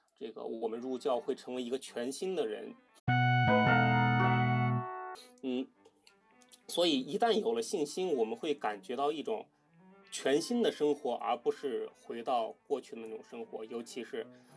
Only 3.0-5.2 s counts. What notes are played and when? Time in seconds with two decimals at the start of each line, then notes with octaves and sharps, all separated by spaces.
3.08 B2 F#5
3.47 A2 A3 D#4 B4
3.66 B2 G#3 A4 F5 A#5
4.20 F#4 E5